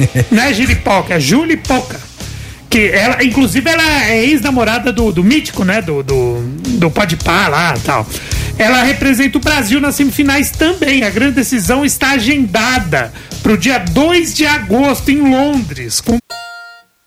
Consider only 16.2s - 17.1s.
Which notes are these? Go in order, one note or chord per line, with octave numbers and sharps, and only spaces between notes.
A#4 F5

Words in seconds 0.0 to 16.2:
Não é Gilipoca, é Julipoca. Que ela, inclusive, ela é ex-namorada do, do mítico, né? Do, do, do Podpah lá e tal. Ela representa o Brasil nas semifinais também. A grande decisão está agendada para o dia 2 de agosto em Londres, com um